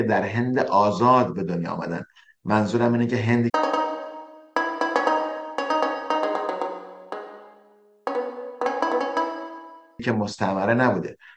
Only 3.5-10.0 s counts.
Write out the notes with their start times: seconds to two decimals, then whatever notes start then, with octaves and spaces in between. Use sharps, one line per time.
3.54 D#4
3.63 C#4
3.73 D#4
4.56 E4
4.81 E4
4.96 C#4
5.07 D#4
5.58 C#4
5.70 D#4
5.82 C#4
6.10 D#4
6.23 G#3
6.35 G#3
6.49 F#3
6.61 F#3
7.12 G#3
8.07 C#4
8.15 B3
8.61 B3
8.66 C#4
8.82 E4
8.92 B3
9.01 C#4
9.17 E4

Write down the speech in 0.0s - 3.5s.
در هند آزاد به دنیا آمدن. منظورم اینه که هندی